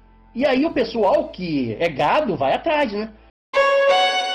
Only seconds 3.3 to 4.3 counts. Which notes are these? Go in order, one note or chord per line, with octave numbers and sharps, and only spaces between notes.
C#5
F#5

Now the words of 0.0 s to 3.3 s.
E aí o pessoal que é gado vai atrás, né?